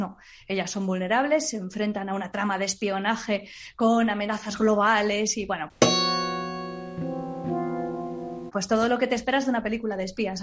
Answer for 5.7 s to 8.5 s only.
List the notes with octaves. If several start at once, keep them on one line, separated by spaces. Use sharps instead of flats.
F3 B3 F#4 C#5
E3 C4
E3 B3 F4